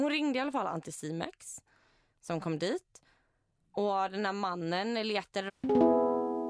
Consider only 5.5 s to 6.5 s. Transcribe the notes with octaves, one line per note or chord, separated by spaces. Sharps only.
C4
G#4
B3
E4